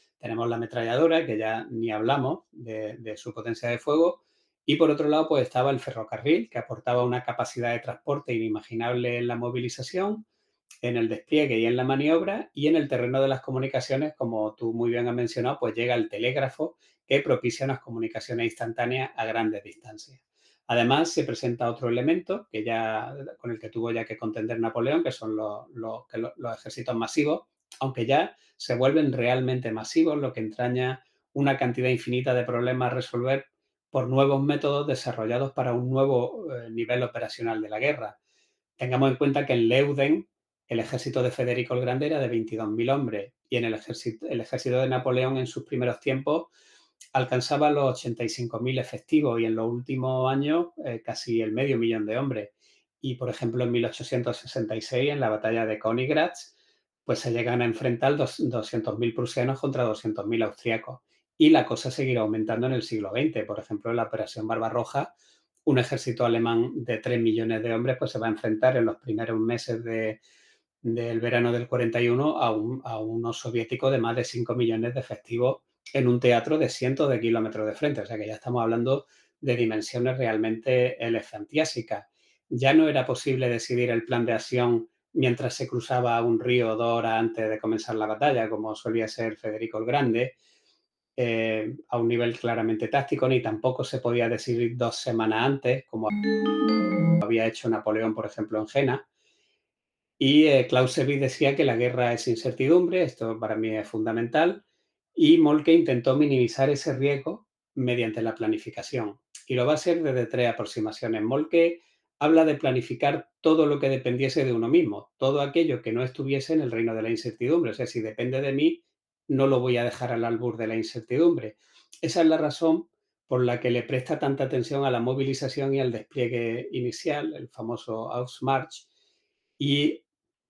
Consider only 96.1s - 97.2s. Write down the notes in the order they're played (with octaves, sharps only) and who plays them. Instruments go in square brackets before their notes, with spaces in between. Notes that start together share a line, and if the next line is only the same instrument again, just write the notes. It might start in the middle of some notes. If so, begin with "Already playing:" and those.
Already playing: [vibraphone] G#3
[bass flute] C#4 [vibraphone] A4
[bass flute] C#4 [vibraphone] D#4
[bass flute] A3
[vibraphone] C5
[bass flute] F#3
[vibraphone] G#3
[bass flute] E3